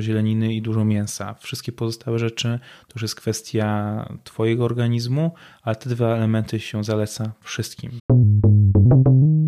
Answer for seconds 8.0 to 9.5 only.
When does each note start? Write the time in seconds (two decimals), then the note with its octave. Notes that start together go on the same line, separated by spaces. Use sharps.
8.10 B2
8.23 G#2
8.44 G#2
8.65 G2
8.75 G2
8.85 B2
8.91 D3
8.95 C3
9.06 C3
9.22 D3
9.26 D#3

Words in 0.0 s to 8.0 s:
zieleniny i dużo mięsa. Wszystkie pozostałe rzeczy to już jest kwestia twojego organizmu, ale te dwa elementy się zaleca wszystkim,